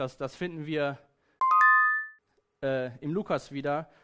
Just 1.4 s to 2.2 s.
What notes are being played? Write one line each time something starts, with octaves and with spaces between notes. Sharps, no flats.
C6
D#6
A6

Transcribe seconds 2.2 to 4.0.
äh, im Lukas wieder.